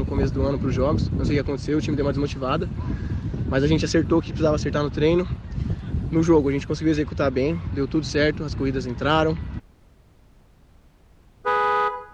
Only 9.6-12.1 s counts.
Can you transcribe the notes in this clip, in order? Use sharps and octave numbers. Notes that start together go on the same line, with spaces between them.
G#4 B4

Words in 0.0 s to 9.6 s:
começo do ano para os jogos, não sei o que aconteceu, o time deu uma desmotivada, mas a gente acertou o que precisava acertar no treino. No jogo a gente conseguiu executar bem, deu tudo certo, as corridas entraram,